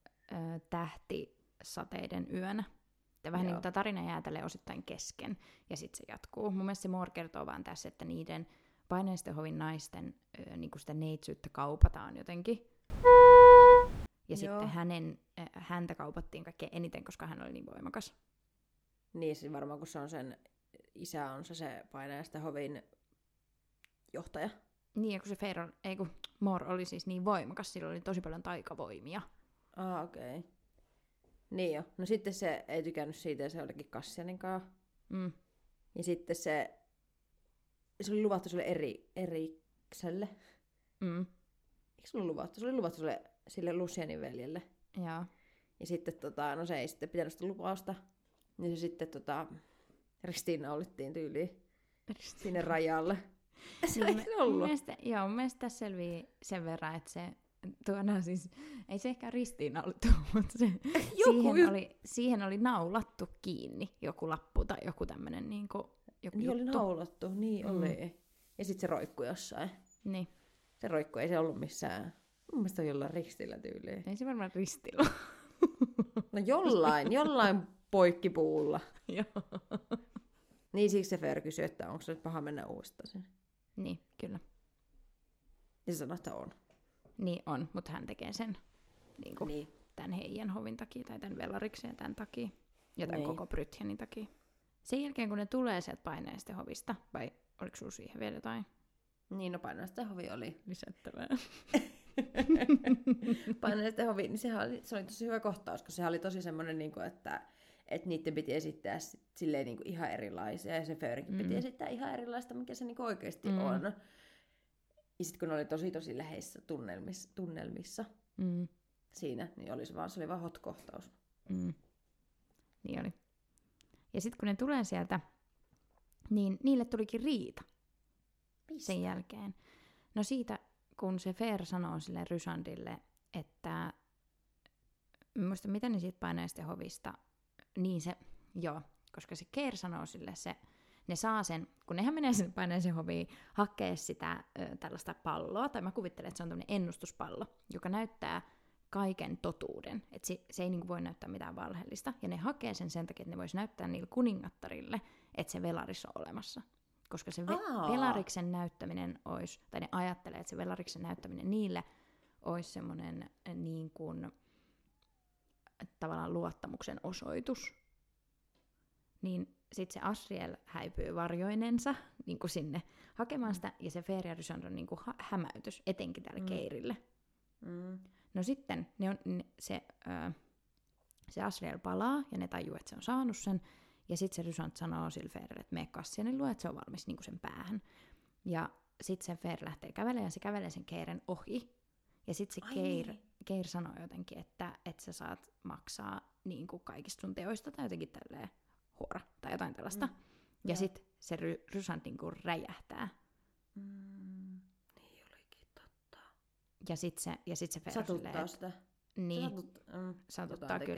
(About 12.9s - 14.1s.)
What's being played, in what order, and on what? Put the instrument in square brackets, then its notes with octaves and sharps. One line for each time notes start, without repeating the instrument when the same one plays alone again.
[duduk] B4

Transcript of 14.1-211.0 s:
Ja Joo. sitten hänen, ö, häntä kaupattiin kaikkein eniten, koska hän oli niin voimakas. Niin, siis varmaan kun se on sen isä on se, se painajasta hovin johtaja. Niin, ja kun se Feyre, ei kun Moore oli siis niin voimakas, sillä oli tosi paljon taikavoimia. Ah, okei. Okay. Niin jo. No sitten se ei tykännyt siitä ja se olikin Kassianin kanssa. Mm. Ja sitten se, se oli luvattu sille eri, erikselle. Mm. Eikö se ollut luvattu? Se oli luvattu sille, sille Lucianin veljelle. Joo. Ja sitten tota, no se ei sitten pitänyt sitä lupausta. Niin se sitten tota, ristiinnaulittiin tyyliin sinne rajalle. Se Niin, ei ollut. mielestä, joo, mielestä tässä selvii sen verran, että se tuona siis, ei se ehkä ristiinnaulittu, mutta se, Joku siihen, yht- oli, siihen oli naulattu kiinni joku lappu tai joku tämmöinen niin kuin, joku Niin oli juttu. naulattu, niin Mm. oli. Ja sitten se roikkui jossain. Niin, Se roikkui, ei se ollut missään. Mun mielestä on jollain ristillä tyyliin. ei se varmaan ristillä. No jollain, jollain poikkipuulla. Joo. Niin siksi se Fer kysyi, että onko se nyt paha mennä uudestaan sinne. niin, kyllä. Ja se sanoi, että on. Niin on, mutta hän tekee sen niin kuin, Niin. tämän heidän hovin takia tai tämän velariksen ja tämän takia. Ja tämän Niin. koko Brythjanin takia. Sen jälkeen, kun ne tulee sieltä paineisten hovista, vai oliko sinulla siihen vielä jotain Niin, no painaisten hovi oli. lisättävää? Painaisten hovi, niin sehän oli, se oli tosi hyvä kohtaus, koska sehän oli tosi semmoinen, niin kuin, että, että niiden piti esittää sit silleen niin kuin ihan erilaisia, ja se Föörinkin mm. piti esittää ihan erilaista, mikä se niin kuin oikeasti mm. on. Ja sitten kun ne oli tosi tosi läheisissä tunnelmissa, tunnelmissa Mm. siinä, niin oli se vaan, se oli vaan hot kohtaus. Mm. Niin oli. Ja sitten kun ne tulee sieltä, niin niille tulikin riita sen jälkeen. No siitä, kun se Fer sanoo sille Rysandille, että muista, mitä ne siitä paineisten hovista, niin se, joo, koska se Keir sanoo sille se, ne saa sen, kun nehän menee sinne paineisen hoviin, hakee sitä ö, tällaista palloa, tai mä kuvittelen, että se on tämmöinen ennustuspallo, joka näyttää kaiken totuuden. Että se, se ei niinku voi näyttää mitään valheellista. Ja ne hakee sen sen takia, että ne vois näyttää niille kuningattarille, että se velaris on olemassa. Koska se ve- velariksen näyttäminen olisi, tai ne ajattelee, että se velariksen näyttäminen niille olisi semmoinen niin kuin, tavallaan luottamuksen osoitus. Niin sitten se Asriel häipyy varjoinensa niin kuin sinne hakemaan sitä, ja se Fer ja Rysandra niin kuin hä- hämäytys, etenkin tälle mm. Keirille. Mm. No sitten ne on, ne, se, ö, se Asriel palaa, ja ne tajuu, että se on saanut sen, ja sitten se Rysant sanoo sille Ferille, että mene Kassianin luo, että se on valmis niin kuin sen päähän. Ja sitten se Fer lähtee kävelemään, ja se kävelee sen Keiren ohi. Ja sitten se Ai Keir, niin. Keir sanoo jotenkin, että, että sä saat maksaa niin kuin kaikista sun teoista, tai jotenkin tälleen huora, tai jotain tällaista. Mm. Ja Joo. sitten se ry, Rysant niin kuin räjähtää. Mm. Niin olikin totta. Ja sitten se, ja sit se silleen, Satuttaa että- sitä. Niin, Satut, mm, satuttaa tekee.